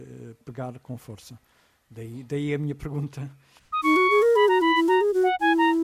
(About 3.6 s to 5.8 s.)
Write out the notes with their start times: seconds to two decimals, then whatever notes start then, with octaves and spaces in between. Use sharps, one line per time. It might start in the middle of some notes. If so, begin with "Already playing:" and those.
3.73 D#6
3.83 D#4 C#6
3.96 F#4
4.10 G#4
4.22 A#4
4.35 G#4 B5
4.48 F#4 A#5
4.61 E4 B5
4.76 E4
4.88 F#4 A#5
5.01 G#4
5.14 F#4
5.23 F#5
5.41 E4 G#5
5.58 A#5